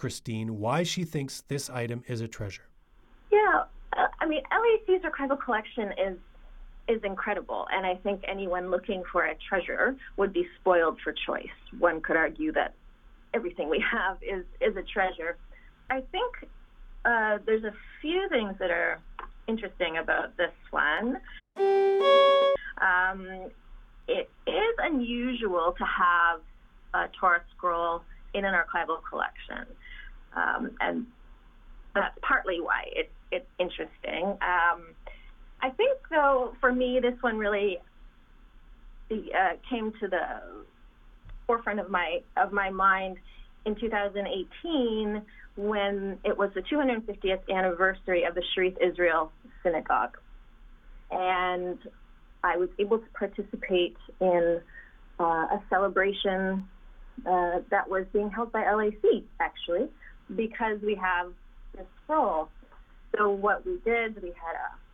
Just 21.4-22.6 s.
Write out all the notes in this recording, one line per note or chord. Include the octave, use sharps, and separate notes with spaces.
G4
C#5